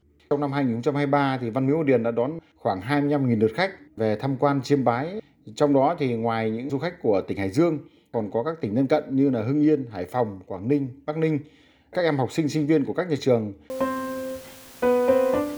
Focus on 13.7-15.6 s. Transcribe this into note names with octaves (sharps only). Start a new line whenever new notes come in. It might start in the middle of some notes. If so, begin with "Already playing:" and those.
Already playing: C4
C4 C5
B3 B4
C4 C5
D4 D5